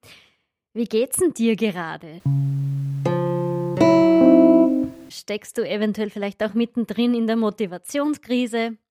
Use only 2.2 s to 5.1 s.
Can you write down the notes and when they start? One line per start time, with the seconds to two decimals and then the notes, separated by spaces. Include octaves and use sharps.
2.26 C#3
3.05 F3
3.77 F#3 E4
4.21 C4 D#4